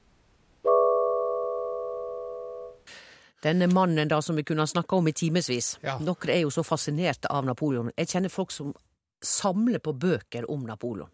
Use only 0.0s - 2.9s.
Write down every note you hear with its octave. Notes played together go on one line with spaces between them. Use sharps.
G#4 B4 D5 E5 C#6 D6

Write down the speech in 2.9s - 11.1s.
Denne mannen da som vi kunne snakka om i timevis. Ja. Dere er jo så fascinerte av Napoleon. Jeg kjenner folk som samler på bøker om Napoleon.